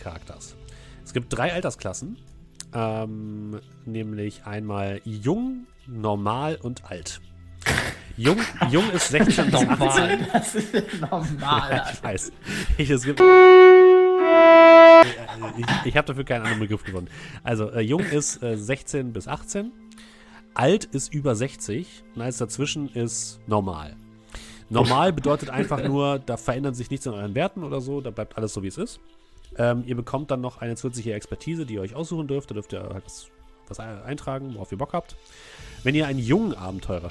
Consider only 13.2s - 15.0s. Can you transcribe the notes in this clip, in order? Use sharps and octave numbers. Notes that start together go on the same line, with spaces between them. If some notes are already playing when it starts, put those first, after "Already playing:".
Already playing: F#4
E4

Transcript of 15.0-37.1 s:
äh, ich, ich habe dafür keinen anderen Begriff gefunden. Also, äh, jung ist äh, 16 bis 18. Alt ist über 60. Und alles dazwischen ist normal. Normal bedeutet einfach nur, da verändert sich nichts an euren Werten oder so. Da bleibt alles so, wie es ist. Ähm, ihr bekommt dann noch eine zusätzliche Expertise, die ihr euch aussuchen dürft. Da dürft ihr halt was, was eintragen, worauf ihr Bock habt. Wenn ihr einen jungen Abenteurer